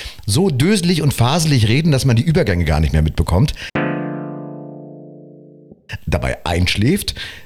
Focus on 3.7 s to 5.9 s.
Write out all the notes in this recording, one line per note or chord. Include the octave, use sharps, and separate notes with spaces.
D3 F3 G#3 A3 B3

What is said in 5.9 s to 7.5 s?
dabei einschläft,